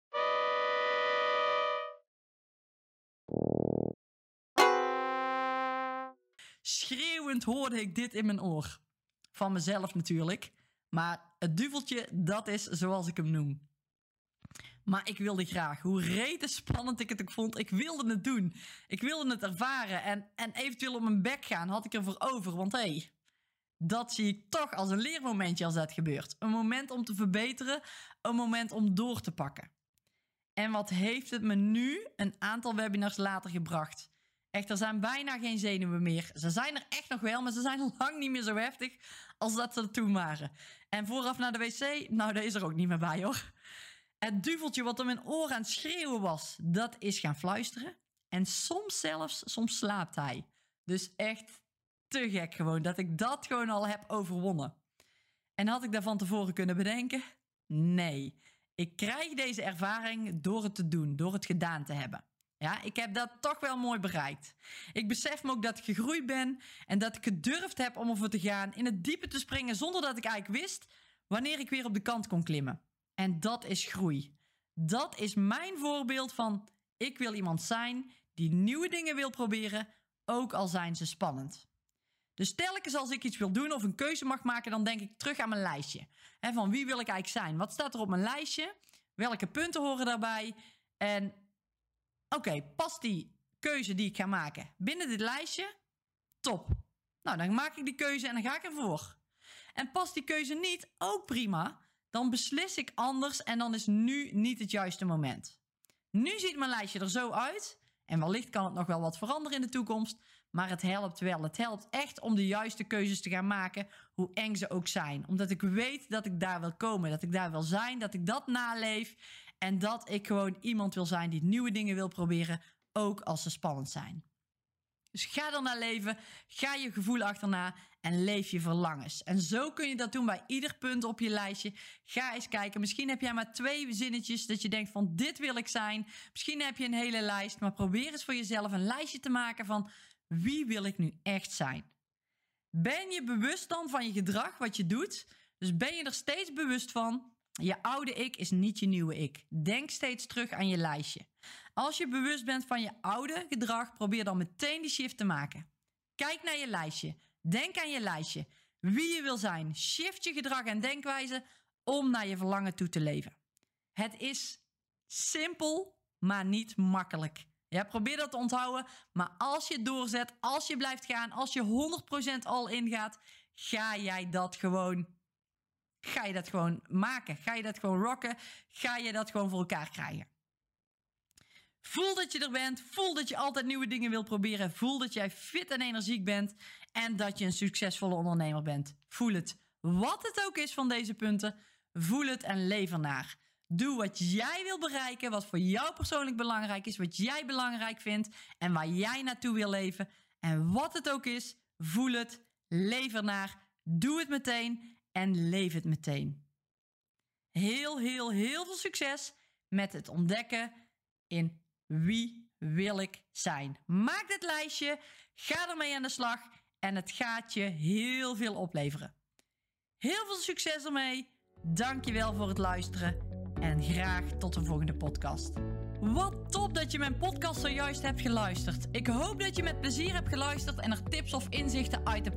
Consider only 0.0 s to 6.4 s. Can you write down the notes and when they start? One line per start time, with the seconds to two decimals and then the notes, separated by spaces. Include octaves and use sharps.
0.15 B4 D5 D#5
3.30 D#1
4.58 C4 F#4 G#4 B4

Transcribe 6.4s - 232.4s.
Schreeuwend hoorde ik dit in mijn oor. Van mezelf natuurlijk. Maar het duveltje, dat is zoals ik hem noem. Maar ik wilde graag. Hoe rete spannend ik het ook vond. Ik wilde het doen. Ik wilde het ervaren. En, en eventueel op mijn bek gaan had ik ervoor over. Want hé, hey, dat zie ik toch als een leermomentje als dat gebeurt. Een moment om te verbeteren. Een moment om door te pakken. En wat heeft het me nu een aantal webinars later gebracht? Echt, er zijn bijna geen zenuwen meer. Ze zijn er echt nog wel, maar ze zijn lang niet meer zo heftig als dat ze toen waren. En vooraf naar de wc, nou, daar is er ook niet meer bij hoor. Het duveltje wat in mijn oor aan het schreeuwen was, dat is gaan fluisteren. En soms zelfs, soms slaapt hij. Dus echt te gek gewoon, dat ik dat gewoon al heb overwonnen. En had ik daar van tevoren kunnen bedenken? Nee. Ik krijg deze ervaring door het te doen, door het gedaan te hebben. Ja, ik heb dat toch wel mooi bereikt. Ik besef me ook dat ik gegroeid ben en dat ik gedurfd heb om over te gaan, in het diepe te springen zonder dat ik eigenlijk wist wanneer ik weer op de kant kon klimmen. En dat is groei. Dat is mijn voorbeeld van ik wil iemand zijn die nieuwe dingen wil proberen, ook al zijn ze spannend. Dus telkens als ik iets wil doen of een keuze mag maken, dan denk ik terug aan mijn lijstje. He, van wie wil ik eigenlijk zijn? Wat staat er op mijn lijstje? Welke punten horen daarbij? En Oké, past die keuze die ik ga maken binnen dit lijstje? Top. Nou, dan maak ik die keuze en dan ga ik ervoor. En past die keuze niet? Ook prima. Dan beslis ik anders en dan is nu niet het juiste moment. Nu ziet mijn lijstje er zo uit. En wellicht kan het nog wel wat veranderen in de toekomst. Maar het helpt wel. Het helpt echt om de juiste keuzes te gaan maken, hoe eng ze ook zijn. Omdat ik weet dat ik daar wil komen, dat ik daar wil zijn, dat ik dat naleef. En dat ik gewoon iemand wil zijn die nieuwe dingen wil proberen, ook als ze spannend zijn. Dus ga er naar leven, ga je gevoel achterna en leef je verlangens. En zo kun je dat doen bij ieder punt op je lijstje. Ga eens kijken. Misschien heb jij maar twee zinnetjes dat je denkt van dit wil ik zijn. Misschien heb je een hele lijst, maar probeer eens voor jezelf een lijstje te maken van wie wil ik nu echt zijn. Ben je bewust dan van je gedrag, wat je doet? Dus ben je er steeds bewust van je oude ik is niet je nieuwe ik. Denk steeds terug aan je lijstje. Als je bewust bent van je oude gedrag, probeer dan meteen die shift te maken. Kijk naar je lijstje. Denk aan je lijstje. Wie je wil zijn. Shift je gedrag en denkwijze om naar je verlangen toe te leven. Het is simpel, maar niet makkelijk. Ja, probeer dat te onthouden. Maar als je doorzet, als je blijft gaan, als je 100% al ingaat, ga jij dat gewoon ga je dat gewoon maken. Ga je dat gewoon rocken. Ga je dat gewoon voor elkaar krijgen. Voel dat je er bent. Voel dat je altijd nieuwe dingen wilt proberen. Voel dat jij fit en energiek bent. En dat je een succesvolle ondernemer bent. Voel het. Wat het ook is van deze punten. Voel het en leef ernaar. Doe wat jij wil bereiken. Wat voor jou persoonlijk belangrijk is. Wat jij belangrijk vindt. En waar jij naartoe wil leven. En wat het ook is. Voel het. Leef ernaar. Doe het meteen en leef het meteen. Heel, heel, heel veel succes met het ontdekken in wie wil ik zijn. Maak dit lijstje, ga ermee aan de slag en het gaat je heel veel opleveren. Heel veel succes ermee. Dankjewel voor het luisteren en graag tot de volgende podcast. Wat top dat je mijn podcast zojuist hebt geluisterd. Ik hoop dat je met plezier hebt geluisterd en er tips of inzichten uit hebt